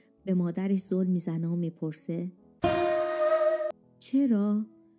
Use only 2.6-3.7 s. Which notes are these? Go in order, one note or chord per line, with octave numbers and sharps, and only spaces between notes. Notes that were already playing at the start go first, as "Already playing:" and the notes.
F4 D#5